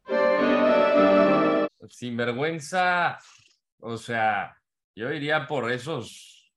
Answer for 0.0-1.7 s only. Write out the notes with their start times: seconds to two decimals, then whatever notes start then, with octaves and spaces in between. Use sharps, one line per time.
0.08 G3 A#3 D4 C5 D5
0.37 D3 G3 B3 D4 C#5 D#5
0.65 F#3 A#3 D4 D5 E5
0.94 G3 A#3 D4
1.23 D#3 G#3 C4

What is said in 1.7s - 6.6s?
Sinvergüenza, o sea, Yo iría por esos.